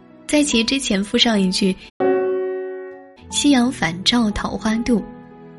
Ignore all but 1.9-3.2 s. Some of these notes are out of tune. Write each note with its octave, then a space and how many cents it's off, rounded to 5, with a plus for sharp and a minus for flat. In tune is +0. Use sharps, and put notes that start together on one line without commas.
C#4 +0 F#4 +20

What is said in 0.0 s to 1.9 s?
在其之前附上一句